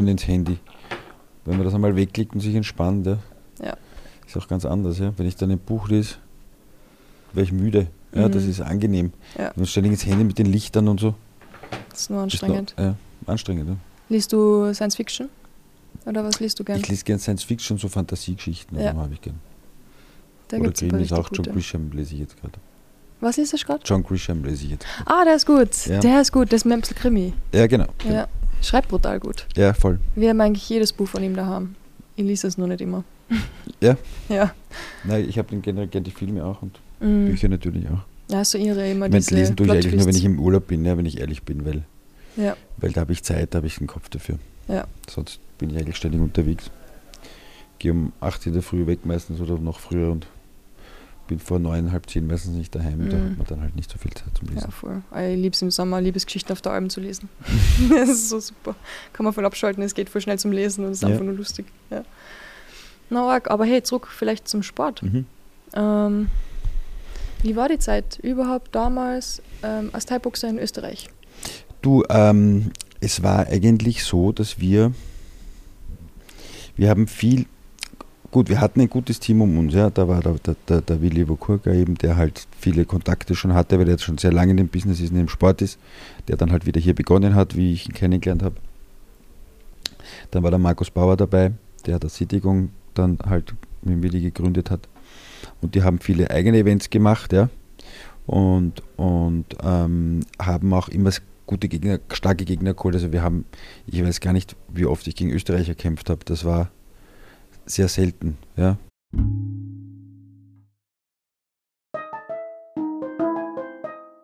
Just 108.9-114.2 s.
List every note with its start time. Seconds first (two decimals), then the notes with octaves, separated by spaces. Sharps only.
109.13 G#2 C#4
111.94 D#5
112.13 A5
112.29 E5
112.77 D#4
113.02 C5
113.20 E4
113.36 G#5
113.57 C5
113.84 D#5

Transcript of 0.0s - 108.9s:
und ins Handy. Wenn man das einmal wegklickt und sich entspannt, ja, Ja. ist auch ganz anders. Ja. Wenn ich dann ein Buch lese, wäre ich müde. Ja, Mhm. Das ist angenehm. Ja. Und ständig ins Handy mit den Lichtern und so. Das ist nur ist anstrengend. Noch, ja, anstrengend. Ja. Liest du Science Fiction? Oder was liest du gern? Ich lese gerne Science Fiction, so Fantasiegeschichten, Ja. ja. habe ich gern. Da Oder ist auch John. Grisham, lese ich jetzt gerade. Was ist das gerade? John Grisham lese ich jetzt. Ah, der ist gut. Ja. Der ist gut. Das ist ein bisschen Krimi. Ja, genau. Ja. Schreibt brutal gut. Ja, voll. Wir haben eigentlich jedes Buch von ihm daheim. Ich lese es nur nicht immer. Ja? Ja. Nein, ich habe den generell gerne die Filme auch und Mhm. Bücher natürlich auch. Ja, so ihre immer Ich meine, diese lesen tue ich eigentlich nur, wenn ich im Urlaub bin, ja, wenn ich ehrlich bin, weil, Ja. weil da habe ich Zeit, da habe ich den Kopf dafür. Ja. Sonst bin ich eigentlich ständig unterwegs. Gehe um 8 in der Früh weg meistens oder noch früher und bin vor neun, halb zehn meistens nicht daheim. Da Mhm. hat man dann halt nicht so viel Zeit zum Lesen. Ja, voll. Ich liebe es im Sommer, Liebesgeschichten auf der Alm zu lesen. das ist so super. Kann man voll abschalten, es geht voll schnell zum Lesen und es ist Ja. einfach nur lustig. Ja. Na, arg. aber hey, zurück vielleicht zum Sport. Mhm. Ähm, wie war die Zeit überhaupt damals ähm, als Thai-Boxer in Österreich? Du, ähm, es war eigentlich so, dass wir, wir haben viel, gut, wir hatten ein gutes Team um uns, ja, da war der, der, der, der Willi Wokurka eben, der halt viele Kontakte schon hatte, weil der jetzt schon sehr lange in dem Business ist, in dem Sport ist, der dann halt wieder hier begonnen hat, wie ich ihn kennengelernt habe. Dann war der Markus Bauer dabei, der der Sättigung dann halt mit Willi gegründet hat. Und die haben viele eigene Events gemacht, ja. Und, und ähm, haben auch immer gute Gegner, starke Gegner geholt. Also wir haben, ich weiß gar nicht, wie oft ich gegen Österreicher gekämpft habe. Das war sehr selten, ja.